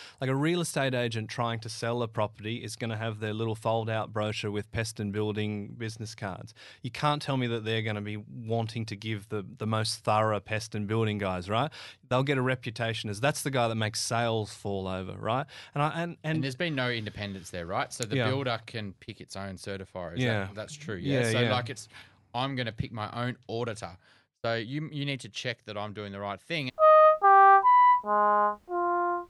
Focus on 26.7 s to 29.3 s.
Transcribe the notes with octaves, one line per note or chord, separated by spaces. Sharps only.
D#5
G4
B5
G#3
F4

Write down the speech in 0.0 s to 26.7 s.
Like a real estate agent trying to sell a property is going to have their little fold out brochure with pest and building business cards. You can't tell me that they're going to be wanting to give the, the most thorough pest and building guys, right? They'll get a reputation as that's the guy that makes sales fall over, right? And I and And and, there's been no independence there, right? So the Yeah. builder can pick its own certifier. Is Yeah. that, that's true. Yeah. Yeah, so yeah. like it's, I'm going to pick my own auditor. So you you need to check that I'm doing the right thing.